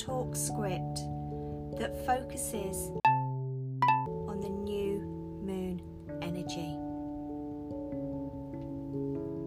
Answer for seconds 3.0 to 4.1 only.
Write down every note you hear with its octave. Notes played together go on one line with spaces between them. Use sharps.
C3 A5
B5
A5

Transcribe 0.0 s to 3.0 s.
talk script that focuses